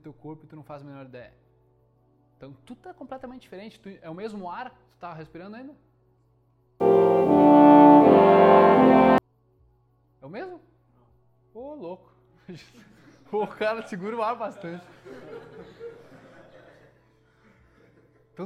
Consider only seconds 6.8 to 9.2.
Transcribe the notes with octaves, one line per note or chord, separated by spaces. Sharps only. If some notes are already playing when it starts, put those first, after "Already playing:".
Already playing: A2 F3 C4 G4 A#4
F2 D3 A3 D4
G2 F3 A3 C4
D2 C3 F3 A3 C4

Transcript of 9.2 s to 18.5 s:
É o mesmo? Ô, oh, louco. o cara segura o ar bastante. Então